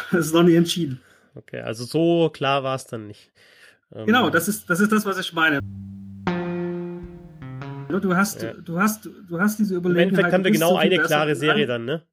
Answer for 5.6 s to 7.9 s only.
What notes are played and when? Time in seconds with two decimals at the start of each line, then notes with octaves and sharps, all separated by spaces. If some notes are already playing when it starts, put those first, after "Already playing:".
Already playing: G2
6.27 F3
7.03 D#3
7.42 C3
7.61 C#3